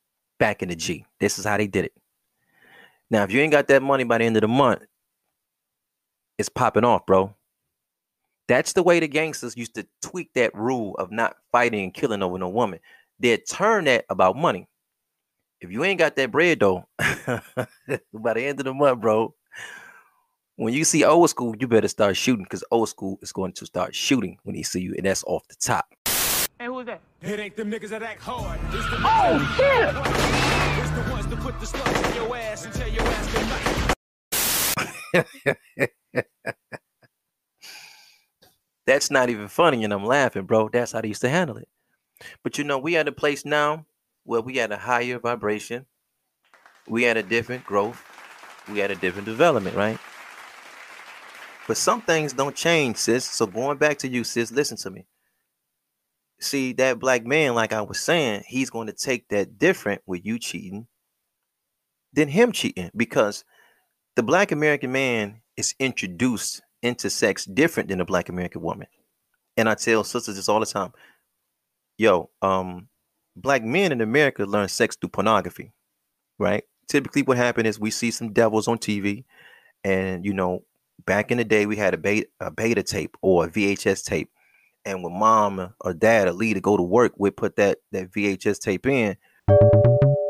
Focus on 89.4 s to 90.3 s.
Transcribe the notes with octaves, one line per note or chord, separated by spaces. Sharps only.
G#2 G#4 D5 F#5
A2
A2
B2
C#3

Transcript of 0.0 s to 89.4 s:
back in the G. This is how they did it. Now, if you ain't got that money by the end of the month, it's popping off, bro. That's the way the gangsters used to tweak that rule of not fighting and killing over no woman. They'd turn that about money. If you ain't got that bread though, by the end of the month, bro, when you see old school, you better start shooting because old school is going to start shooting when he see you, and that's off the top. Hey, who's that? It ain't them niggas that act hard. It's the oh, shit! It's the ones that put the slugs in your ass and tell your ass That's not even funny, and I'm laughing, bro. That's how they used to handle it. But you know, we at a place now where we at a higher vibration. We at a different growth. We at a different development, right? But some things don't change, sis. So going back to you, sis, listen to me. See, that black man, like I was saying, he's going to take that different with you cheating than him cheating because the black American man is introduced into sex different than the black American woman. And I tell sisters this all the time. Yo, um, black men in America learn sex through pornography, right? Typically, what happens is we see some devils on TV, and you know, back in the day, we had a beta, a beta tape or a VHS tape, and when mom or dad or Lee to go to work, we put that that VHS tape in.